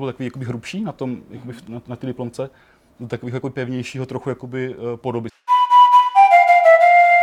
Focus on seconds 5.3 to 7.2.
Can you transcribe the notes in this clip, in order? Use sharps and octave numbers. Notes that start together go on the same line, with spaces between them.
B5
B5
B5
G5
F5
F5
E5
F5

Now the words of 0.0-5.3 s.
to byl takový jakoby hrubší na tom, jakoby na, na ty diplomce do takového jako pevnějšího trochu jakoby, eh, podoby